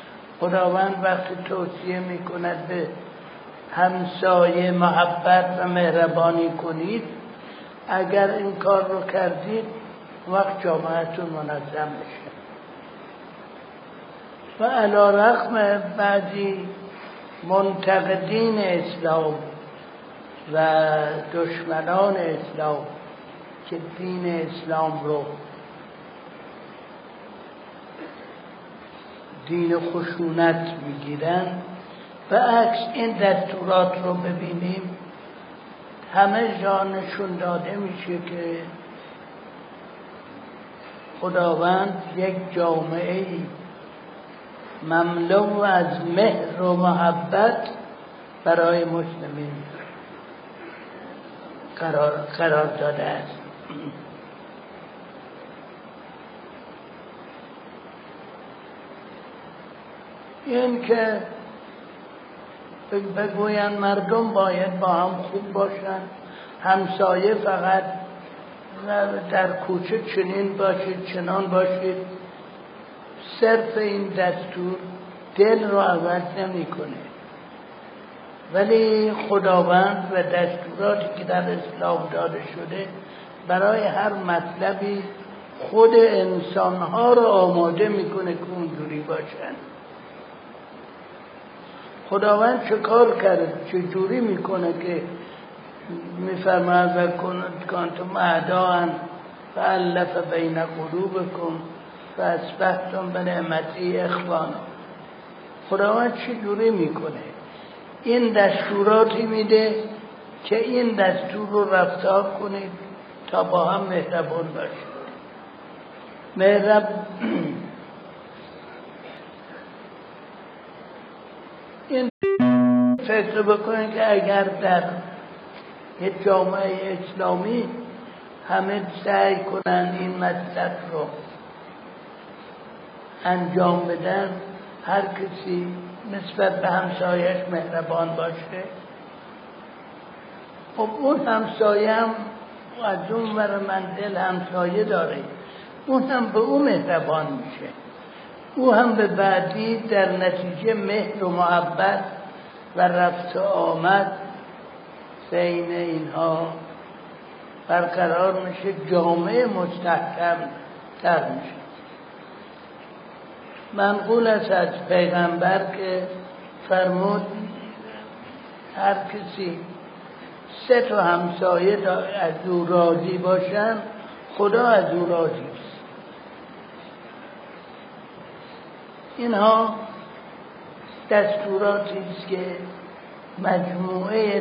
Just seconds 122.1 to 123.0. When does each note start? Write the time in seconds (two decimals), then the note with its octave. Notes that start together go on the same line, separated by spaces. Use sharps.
122.23 G4
122.40 B3 D#5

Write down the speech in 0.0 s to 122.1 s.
خداوند وقتی توصیه می‌کند به همسایه محبت و مهربانی کنید اگر این کار رو کردید وقت جامعتون منظم بشه. و علا رقم بعضی منتقدین اسلام و دشمنان اسلام که دین اسلام رو دین خشونت می‌گیرن. و عکس این دستورات رو ببینیم. همه جا نشون داده میشه که خداوند یک جامعه مملو از مهر و محبت برای مسلمین قرار, قرار داده است. این که بگویند مردم باید با هم خوب باشند همسایه فقط در کوچه چنین باشید چنان باشید. صرف این دستور دل رو عوض نمی‌کنه. ولی خداوند و دستوراتی که در اسلام داده شده برای هر مطلبی خود انسانها رو آماده می‌کنه که اونجوری باشن. خداوند چه کار کرده چه جوری می‌کنه که میفرماید و کنتم اعداء فالف بین قلوبکم؟ فاسبحتم به نعمتی اخوان. خداوند چه جوری می‌کنه؟ این دستوراتی میده که این دستور رو رفتار کنید تا با هم مهربان باشید مهرب این